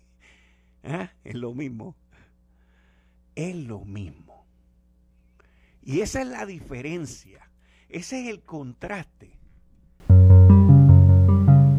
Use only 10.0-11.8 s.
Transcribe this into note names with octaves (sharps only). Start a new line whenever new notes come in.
F#2
F#2
G3
C#3
F#2
F#2
G3
C#3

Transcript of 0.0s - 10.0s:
¿Ah? Es lo mismo. Es lo mismo. Y esa es la diferencia. Ese es el contraste